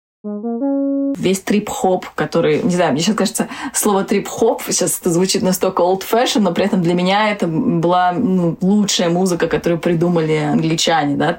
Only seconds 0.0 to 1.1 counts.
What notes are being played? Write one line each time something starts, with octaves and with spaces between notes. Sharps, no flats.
G#3
A#3
C#4